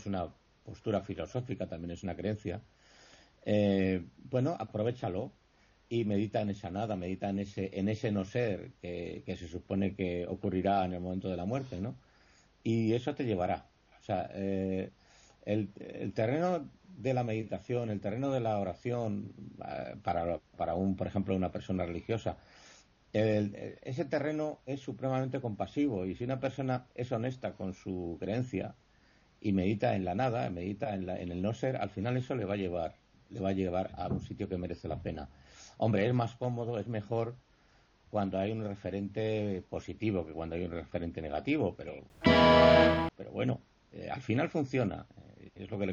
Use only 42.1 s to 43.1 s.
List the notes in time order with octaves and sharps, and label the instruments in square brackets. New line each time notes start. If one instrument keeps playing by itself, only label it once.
[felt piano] E2 [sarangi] E3 [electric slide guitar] A#3 E4 [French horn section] D#5